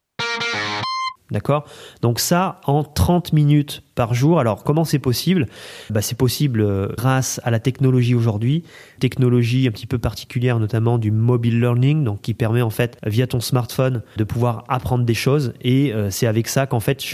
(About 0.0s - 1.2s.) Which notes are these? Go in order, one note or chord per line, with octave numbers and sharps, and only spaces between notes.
A#3
A#3
G#2
C6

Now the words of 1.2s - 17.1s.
D'accord? Donc ça en 30 minutes par jour. Alors comment c'est possible? Bah, C'est possible euh, grâce à la technologie aujourd'hui, technologie un petit peu particulière notamment du mobile learning, donc qui permet en fait via ton smartphone de pouvoir apprendre des choses et euh, c'est avec ça qu'en fait je